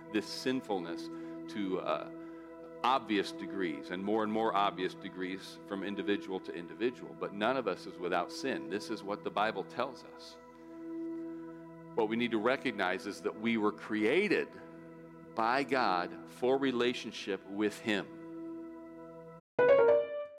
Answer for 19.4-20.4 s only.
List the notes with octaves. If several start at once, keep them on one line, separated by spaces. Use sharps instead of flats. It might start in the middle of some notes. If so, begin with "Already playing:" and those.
B4
C#5
A#4
D5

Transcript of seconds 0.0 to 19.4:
this sinfulness to uh, obvious degrees and more and more obvious degrees from individual to individual. But none of us is without sin. This is what the Bible tells us. What we need to recognize is that we were created by God for relationship with Him.